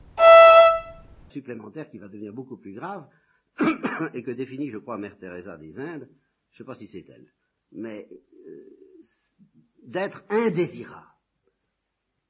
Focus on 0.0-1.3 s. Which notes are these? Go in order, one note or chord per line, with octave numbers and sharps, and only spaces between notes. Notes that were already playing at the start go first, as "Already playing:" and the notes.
E5